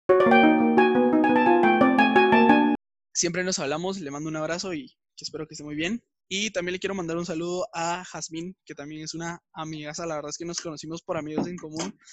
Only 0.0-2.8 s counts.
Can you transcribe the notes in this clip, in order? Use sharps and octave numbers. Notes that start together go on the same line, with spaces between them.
F#4 C#5
D5
A#3
G5
D#4
A#3
F#4 G#5
B3
D#4
G#5
B3
A5
F4 G#5
A3 G5
C4 D5
A3 G#5
F#4 G#5
A#3 A5
D4 G#5